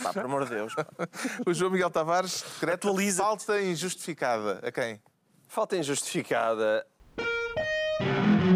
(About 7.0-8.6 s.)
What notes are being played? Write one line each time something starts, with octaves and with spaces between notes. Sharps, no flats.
A#4
D#5
C#2 G3
E3 G#3
F3 F#3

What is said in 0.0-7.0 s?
Pá, por amor de Deus. pá. O João Miguel Tavares decreta Atualiza. falta injustificada. A quem? Falta injustificada